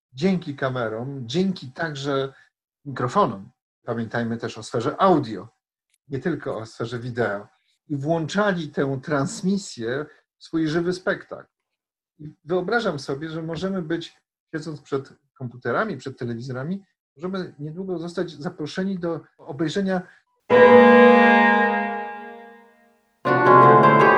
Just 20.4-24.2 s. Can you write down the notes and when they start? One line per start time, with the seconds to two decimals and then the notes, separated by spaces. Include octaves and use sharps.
20.51 G#3 A#3 B4
23.25 F3 D4 F#4
23.45 C3 G#3 C#4
23.61 A2 D3 C5
23.83 E4 C5 F5
23.99 G4 G#4 C#5 D#5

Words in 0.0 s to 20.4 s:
dzięki kamerom, dzięki także mikrofonom. Pamiętajmy też o sferze audio nie tylko o sferze wideo, i włączali tę transmisję w swój żywy spektakl. I wyobrażam sobie, że możemy być, siedząc przed komputerami, przed telewizorami, możemy niedługo zostać zaproszeni do obejrzenia